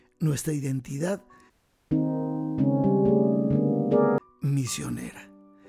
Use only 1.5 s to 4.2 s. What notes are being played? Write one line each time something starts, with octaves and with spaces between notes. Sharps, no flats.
D#3 A#3 C4 D#4
C#3 G#3 C4 C#4
G3
A3 G#4
D3 A#3 B3
A3 B3 G#4 A#4 D5